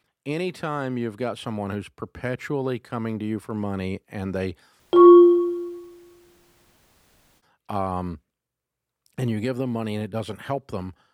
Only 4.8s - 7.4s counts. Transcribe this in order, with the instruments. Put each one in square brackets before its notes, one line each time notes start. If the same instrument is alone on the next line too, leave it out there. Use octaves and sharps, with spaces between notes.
[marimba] F4 C#6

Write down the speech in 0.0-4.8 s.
anytime you've got someone who's perpetually coming to you for money and they,